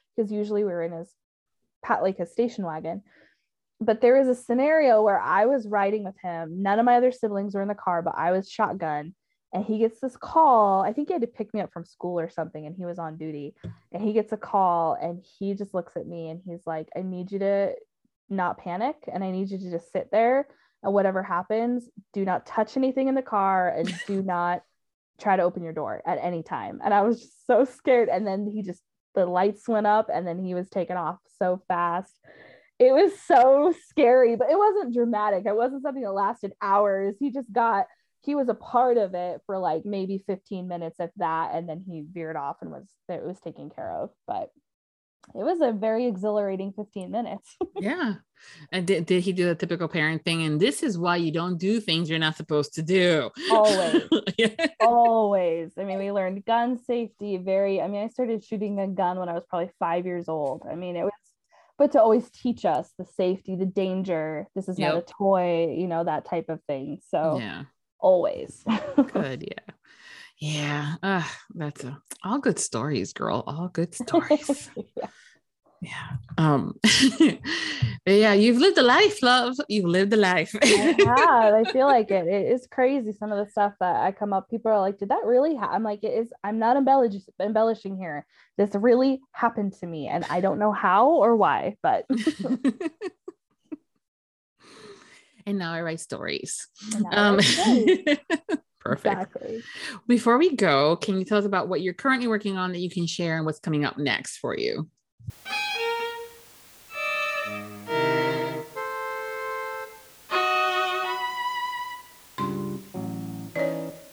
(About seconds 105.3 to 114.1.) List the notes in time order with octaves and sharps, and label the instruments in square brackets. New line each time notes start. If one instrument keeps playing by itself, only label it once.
[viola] G5 G#5
A#4
[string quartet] D5 D#5 D6 E6
G#2
C3 D#3 E4 A#4
[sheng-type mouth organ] A4 C5 C6
[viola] F#4 D#5
B5
[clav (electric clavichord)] C#2 G2 [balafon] C6
[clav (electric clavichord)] A1 F#3
[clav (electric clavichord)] E3 C#4 D#4 [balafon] C#5 D5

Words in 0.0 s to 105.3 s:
because usually we were in his pat like his station wagon. But there was a scenario where I was riding with him. None of my other siblings were in the car, but I was shotgun. And he gets this call. I think he had to pick me up from school or something, and he was on duty and he gets a call and he just looks at me and he's like i need you to not panic and i need you to just sit there and whatever happens do not touch anything in the car and do not try to open your door at any time. And i was just so scared. And then he just the lights went up and then he was taken off so fast. It was so scary but it wasn't dramatic. It wasn't something that lasted hours. He just got he was a part of it for like maybe 15 minutes if that. And then he veered off and was it was taken care of. But it was a very exhilarating 15 minutes. yeah. And did, did he do the typical parent thing? And this is why you don't do things you're not supposed to do. Always. Always. I mean, we learned gun safety very, I mean, I started shooting a gun when I was probably five years old. I mean, it was, but to always teach us the safety, the danger. This is yep. not a toy, you know, that type of thing. So, yeah. Always. Good. Yeah. Yeah, uh, that's a, all good stories, girl. All good stories. yeah. yeah. Um. yeah, you've lived a life, love. You've lived a life. I. I feel like it. It is crazy. Some of the stuff that I come up, people are like, "Did that really happen?" I'm like, "It is." I'm not embellish- embellishing here. This really happened to me, and I don't know how or why, but. and now I write stories. Um, Perfect. Exactly. Before we go, can you tell us about what you're currently working on that you can share and what's coming up next for you?